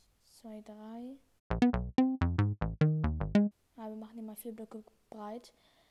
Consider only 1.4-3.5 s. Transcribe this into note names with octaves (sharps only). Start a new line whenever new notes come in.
A#1
B3
B1
C4
F2
G#2
A1
D#3
D#2
G#1
G#3